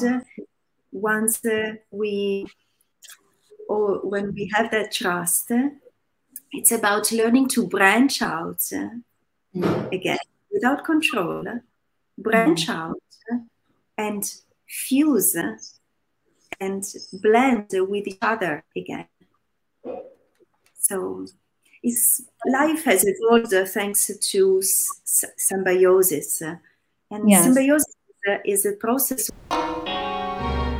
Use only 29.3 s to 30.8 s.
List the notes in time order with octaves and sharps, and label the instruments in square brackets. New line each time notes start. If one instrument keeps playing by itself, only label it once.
[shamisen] E3 D#4 F4
[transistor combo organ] G3 C#4 [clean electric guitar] F#4 G#4 C#5
[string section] C#2 B2 A#4